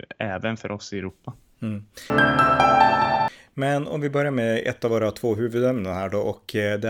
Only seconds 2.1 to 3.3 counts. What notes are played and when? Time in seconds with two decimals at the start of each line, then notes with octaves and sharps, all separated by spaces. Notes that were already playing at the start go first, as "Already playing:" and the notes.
Already playing: D2 C3 A3 D4 E6
2.18 G6
2.39 E6
2.60 G5
2.80 A5
3.02 A5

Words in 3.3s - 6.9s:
Men om vi börjar med ett av våra två huvudämnen här då och eh, det